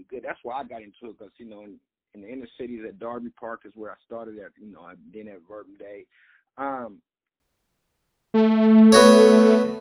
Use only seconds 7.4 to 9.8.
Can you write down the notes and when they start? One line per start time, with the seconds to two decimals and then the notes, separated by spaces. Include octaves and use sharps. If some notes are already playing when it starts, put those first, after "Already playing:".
8.34 A3
8.92 B3 F#4 C#5